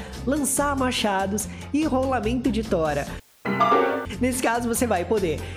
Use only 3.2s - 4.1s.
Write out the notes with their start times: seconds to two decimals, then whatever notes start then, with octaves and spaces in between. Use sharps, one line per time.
3.45 F#1 C3 G3 B6
3.59 G#4 E5 F5 A#5 D6
3.71 C4 C#4 F#4 G4 A4 A#4
3.89 D5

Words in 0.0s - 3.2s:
lançar machados e rolamento de tora.